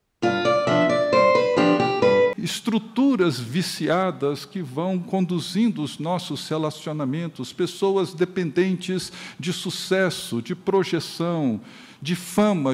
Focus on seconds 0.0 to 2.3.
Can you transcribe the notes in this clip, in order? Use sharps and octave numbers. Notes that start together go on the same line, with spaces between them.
G2 F4
D5
F3 B3 D4 E5
D5
G2 C5
B4
F3 B3 D4 G4
G4
G2 B4